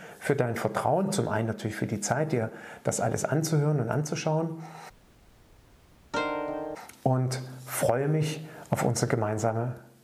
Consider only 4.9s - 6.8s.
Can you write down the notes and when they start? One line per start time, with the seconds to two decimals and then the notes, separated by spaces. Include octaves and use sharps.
6.14 D3 D#3 A#4 C5
6.48 D#3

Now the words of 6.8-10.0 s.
Und freue mich auf unsere gemeinsame